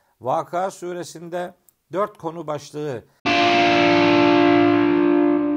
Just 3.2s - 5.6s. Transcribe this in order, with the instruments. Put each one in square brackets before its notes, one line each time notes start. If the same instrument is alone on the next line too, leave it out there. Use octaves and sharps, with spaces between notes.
[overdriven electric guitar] D4 F4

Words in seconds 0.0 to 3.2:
Vaka suresinde dört konu başlığı